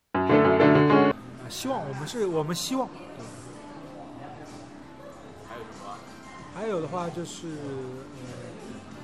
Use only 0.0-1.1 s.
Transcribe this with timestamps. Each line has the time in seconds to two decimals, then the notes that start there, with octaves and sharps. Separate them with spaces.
0.14 F#2
0.29 D3 A3 D4 A4
0.45 F#2
0.60 D3 A3 D4 A4
0.75 D3
0.90 G#3 C#4 F#4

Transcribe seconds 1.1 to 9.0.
啊希望我们是我们希望。还有什么？还有的话就是，呃，